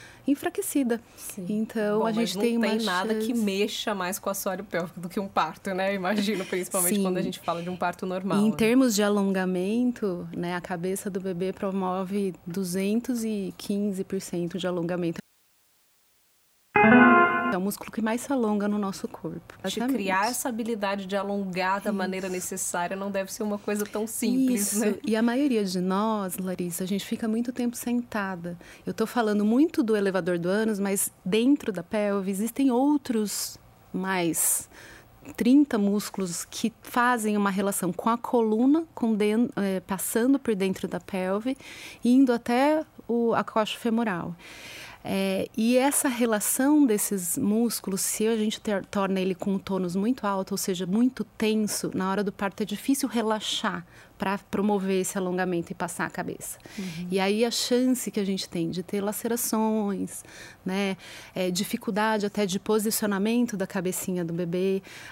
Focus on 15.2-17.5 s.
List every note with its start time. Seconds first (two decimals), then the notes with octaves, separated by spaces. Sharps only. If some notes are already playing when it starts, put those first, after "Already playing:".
16.76 G#4
16.84 A3
16.91 B3
16.99 F4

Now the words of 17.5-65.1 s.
É o músculo que mais se alonga no nosso corpo. De criar essa habilidade de alongar da Isso. maneira necessária não deve ser uma coisa tão simples, Isso. né? E a maioria de nós, Larissa, a gente fica muito tempo sentada. Eu estou falando muito do elevador do ânus, mas dentro da pelve existem outros mais 30 músculos que fazem uma relação com a coluna, com é, passando por dentro da pelve, indo até o, a coxa femoral. É, e essa relação desses músculos, se a gente ter, torna ele com um tônus muito alto, ou seja, muito tenso, na hora do parto é difícil relaxar para promover esse alongamento e passar a cabeça. Uhum. E aí a chance que a gente tem de ter lacerações, né, é, dificuldade até de posicionamento da cabecinha do bebê,